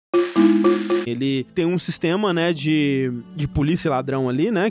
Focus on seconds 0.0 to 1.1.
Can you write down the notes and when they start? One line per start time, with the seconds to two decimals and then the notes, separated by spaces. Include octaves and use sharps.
0.14 F4
0.36 G#3 B3 D#4 E4
0.64 F4
0.90 F4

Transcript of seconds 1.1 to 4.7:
Ele tem um sistema, né, de, de polícia e ladrão ali, né?